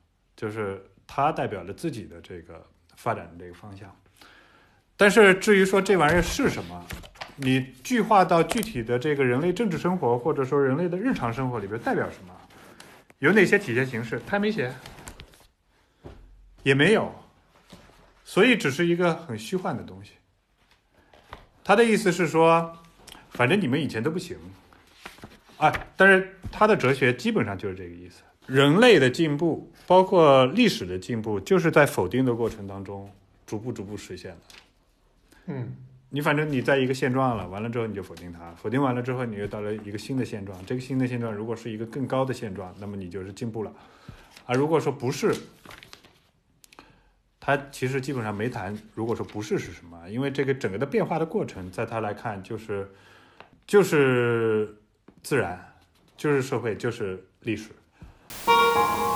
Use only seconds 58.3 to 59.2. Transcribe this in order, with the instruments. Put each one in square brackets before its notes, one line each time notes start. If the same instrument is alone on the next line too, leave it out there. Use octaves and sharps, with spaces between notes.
[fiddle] A#4 [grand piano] A#5 C#6
[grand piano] G#5 C6
C6